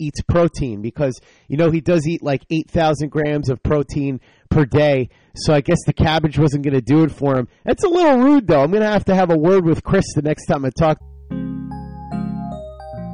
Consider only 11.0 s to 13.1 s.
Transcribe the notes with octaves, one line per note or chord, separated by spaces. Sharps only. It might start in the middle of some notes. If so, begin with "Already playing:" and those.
Already playing: C#2
C#3 F3 G#3 C4
C#2 G#5
C#3 F3 G#3 C4 F5
C2 D#5
G5
A#2 F3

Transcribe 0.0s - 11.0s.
eats protein because, you know, he does eat like 8,000 grams of protein per day. So I guess the cabbage wasn't going to do it for him. That's a little rude, though. I'm going to have to have a word with Chris the next time I talk